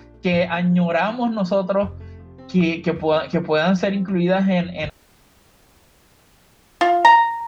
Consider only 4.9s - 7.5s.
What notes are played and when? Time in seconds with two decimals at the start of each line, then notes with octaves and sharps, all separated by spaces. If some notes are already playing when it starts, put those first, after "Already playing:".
6.81 F4
7.05 A#5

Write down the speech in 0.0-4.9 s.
que añoramos nosotros que, que, que puedan ser incluidas en, en,